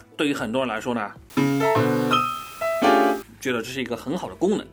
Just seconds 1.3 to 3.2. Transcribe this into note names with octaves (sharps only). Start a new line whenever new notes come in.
C#3
A4 E5 A#5
B2 D3 C5
D#6 E6 D#7 G7
E5
A3 C#4 D4 F4 G4 G#4